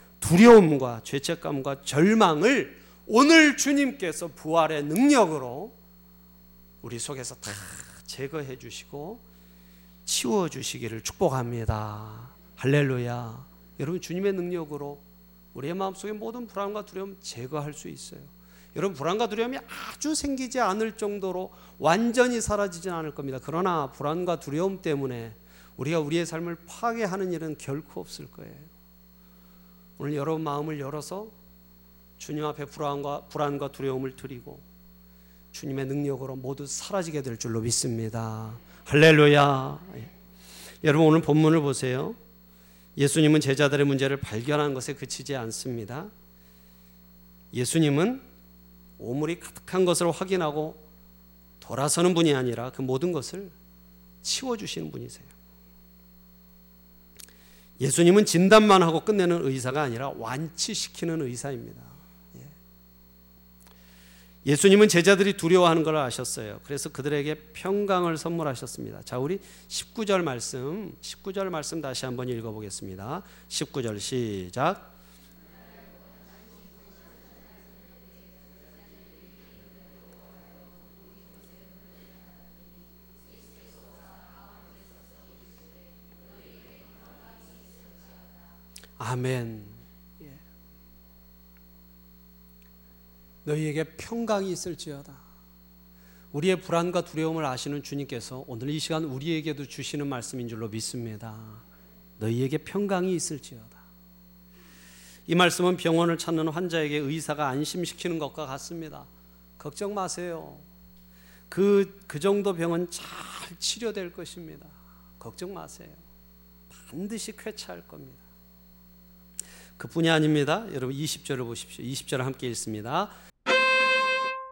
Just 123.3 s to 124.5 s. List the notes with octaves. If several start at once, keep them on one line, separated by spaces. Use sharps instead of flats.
C5